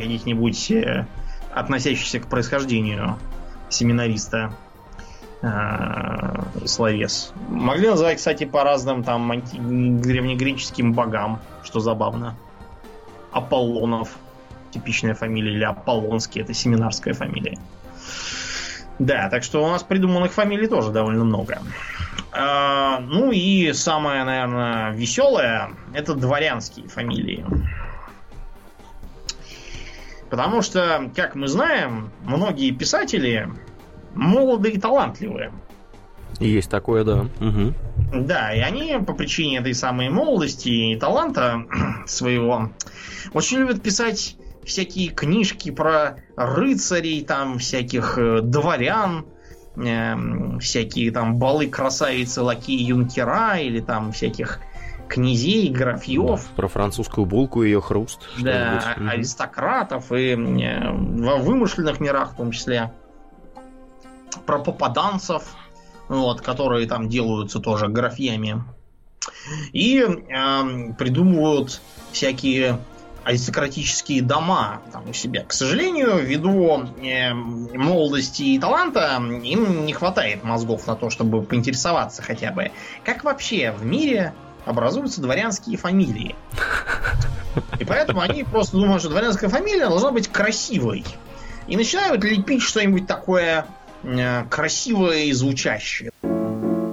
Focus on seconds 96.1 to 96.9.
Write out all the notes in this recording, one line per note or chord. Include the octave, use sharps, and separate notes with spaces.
F3 A3 C#4 E4
A2
F3 A3 C#4 E4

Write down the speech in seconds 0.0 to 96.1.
каких-нибудь э, относящихся к происхождению семинариста э, словес. Могли называть, кстати, по разным там древнегреческим богам, что забавно. Аполлонов, типичная фамилия, или Аполлонский, это семинарская фамилия. Да, так что у нас придуманных фамилий тоже довольно много. А, ну и самое, наверное, веселое это дворянские фамилии. Потому что, как мы знаем, многие писатели молоды и талантливые. Есть такое, да. Угу. Да, и они по причине этой самой молодости и таланта своего очень любят писать всякие книжки про рыцарей, там всяких э, дворян, э, всякие там балы красавицы, лакеи, юнкера или там всяких князей, графьев. Да, про французскую булку и ее хруст. Да, аристократов и э, во вымышленных мирах в том числе. Про попаданцев, вот, которые там делаются тоже графьями. И э, придумывают всякие аристократические дома там у себя. К сожалению, ввиду э, молодости и таланта, им не хватает мозгов на то, чтобы поинтересоваться хотя бы, как вообще в мире образуются дворянские фамилии. И поэтому они просто думают, что дворянская фамилия должна быть красивой. И начинают лепить что-нибудь такое э, красивое и звучащее.